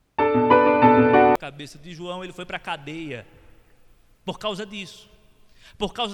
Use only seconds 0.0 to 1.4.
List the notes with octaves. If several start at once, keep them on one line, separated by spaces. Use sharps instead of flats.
D4 A4 A5
B2
D4 B4 B5
D4
B2 A4 A5
B2
D4 F#4 F#5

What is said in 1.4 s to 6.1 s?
cabeça de João, ele foi para a cadeia por causa disso, por causa